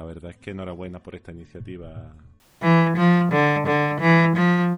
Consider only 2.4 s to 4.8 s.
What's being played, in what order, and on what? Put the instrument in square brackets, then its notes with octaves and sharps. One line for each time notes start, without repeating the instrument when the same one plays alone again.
[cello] E3
F3
D3
D3
E3
F3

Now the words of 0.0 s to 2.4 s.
La verdad es que enhorabuena por esta iniciativa,